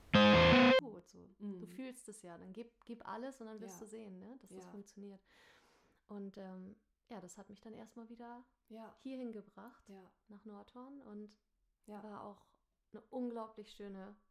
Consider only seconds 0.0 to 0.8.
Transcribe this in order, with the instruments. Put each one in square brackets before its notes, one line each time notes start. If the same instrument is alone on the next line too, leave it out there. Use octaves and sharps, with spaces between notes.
[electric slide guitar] G#3 C5
E2
B3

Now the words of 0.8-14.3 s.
gut. So. Mhm. Du fühlst es ja, dann gib, gib alles und dann wirst Ja. du sehen, ne, dass das funktioniert. Und ähm, ja, das hat mich dann erstmal wieder hierhin gebracht, nach Nordhorn und ja. war auch eine unglaublich schöne